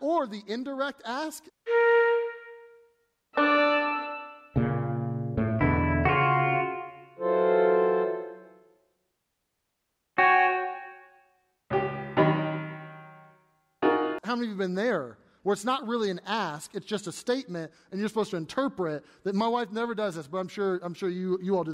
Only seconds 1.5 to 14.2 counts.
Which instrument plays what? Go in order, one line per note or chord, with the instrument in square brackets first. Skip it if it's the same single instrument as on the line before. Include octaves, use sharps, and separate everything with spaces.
[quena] A#4
[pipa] D4 [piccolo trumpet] D5 [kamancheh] E6
[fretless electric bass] A#2 C#3
A2
[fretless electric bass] E2 B2 D3 [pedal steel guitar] E4
[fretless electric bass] C#3 [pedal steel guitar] F4 F#4
[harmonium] E3 F#3 F4 A4 C5
[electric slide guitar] F#4 [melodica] C#5 G5 G#5
[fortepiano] C#2 G4
D#3 F#3 D#4 G4 D#5 B5
D#4 F4 F#4 G#4 A#4 G#5